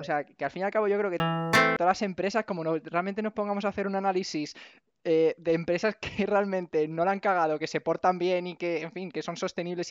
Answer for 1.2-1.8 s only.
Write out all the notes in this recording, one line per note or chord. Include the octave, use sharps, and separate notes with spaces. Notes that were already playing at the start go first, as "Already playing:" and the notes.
Already playing: E3
A3 C4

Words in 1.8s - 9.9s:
todas las empresas, como realmente nos pongamos a hacer un análisis eh, de empresas que realmente no la han cagado, que se portan bien y que, en fin, que son sostenibles